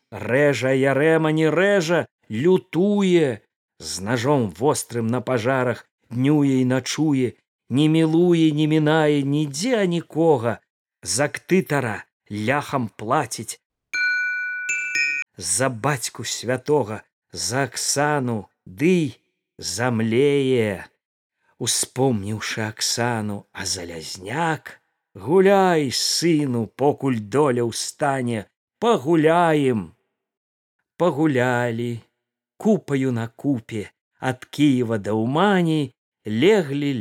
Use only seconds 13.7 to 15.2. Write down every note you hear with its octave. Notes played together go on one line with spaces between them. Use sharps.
F#6 D7
D7 E7
A#6 D7 D#7